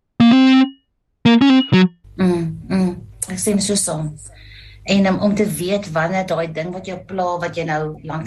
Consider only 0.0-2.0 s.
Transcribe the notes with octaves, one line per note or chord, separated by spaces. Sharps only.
A#3
C4
A#3
C#4
C4
F#3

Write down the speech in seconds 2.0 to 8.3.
Mm. mm ek sê so saam. En um, om te weet wanneer daai ding wat jou pla wat jy nou lank